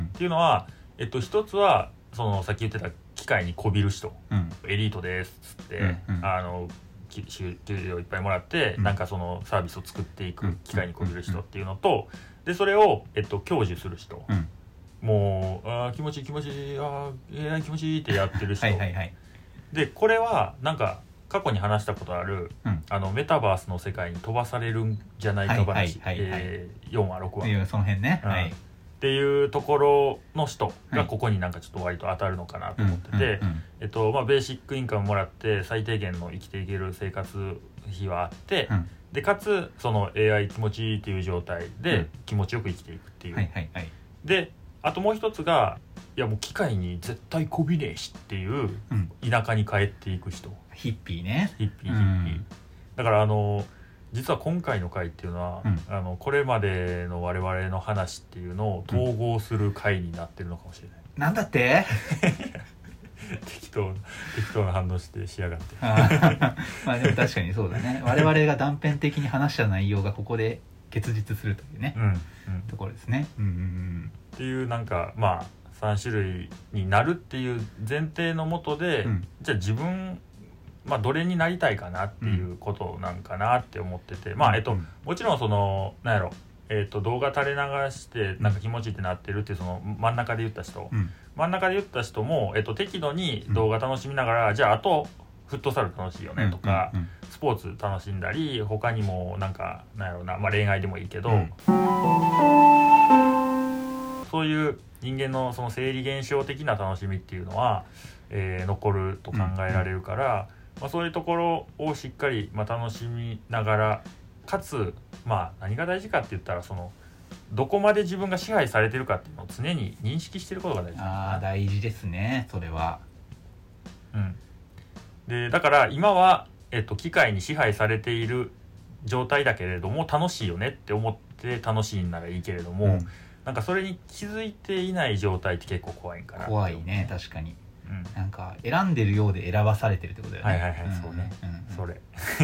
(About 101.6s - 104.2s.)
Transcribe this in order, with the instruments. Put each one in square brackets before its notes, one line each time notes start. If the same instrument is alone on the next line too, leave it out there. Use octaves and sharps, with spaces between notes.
[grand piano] F#3 [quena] G5
[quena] B5
[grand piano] E3 [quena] A5
[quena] A5
B5
[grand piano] D4 [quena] A5
[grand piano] C4 [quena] A5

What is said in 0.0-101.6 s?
っていうのは、えっと、一つはそのさっき言ってた機械にこびる人。うん。エリートですっつって、うんうん。あのき給給料いっぱいもらって、うん。なんかそのサービスを作っていうん。く機械にこびる人っていうのと、でそれを、えっと、享受する人、うん。もうあー気持ちいい気持ちいいあーえー気持ちいいってやってる人、はいはいはい。でこれはなんか過去に話したことあるうん。あのメタバースの世界に飛ばされるんじゃないか話、はいはいはいはい。えー4話6話、その辺ね、うん。はい。っていうところの人はい。がここになんかちょっと割と当たるのかなと思ってて、うんうんえっとまあ、ベーシックインカムもらって最低限の生きていける生活費はあって、うん。でかつその AI 気持ちいいっていう状態うでん。気持ちよく生きていくっていう、はいはいはい。であともう一つがいやもう機械に絶対こびねえしっていううん。田舎に帰っていく人ヒッピーね。ヒッピーヒうッピー、んだからあの実は今回の回っていうのは、うん。あのこれまでの我々の話っていうのを統合する回になってるのかもしれない、なんだって？適当な適当な反応してしやがって まあでも確かにそうだね。我々が断片的に話した内容がここで結実するというね、うんうん。ところですね。うんうんっていうなんかまあ 3種類になるっていう前提のもとで、うん。じゃあ自分まあどれになりたいかなっていうことなんかなって思ってて、まあえっと、うん。もちろんそのなんやろえっと動画垂れ流してなんか気持ちいいってなってるっていうその真ん中で言った人、うん。うん真ん中で言った人も、えっと、適度に動画楽しみながら、じゃああとフットサル楽しいよねとか、うん。うん。スポーツ楽しんだり他にもなんかなんやろうな、まあ、恋愛でもいいけど、うん。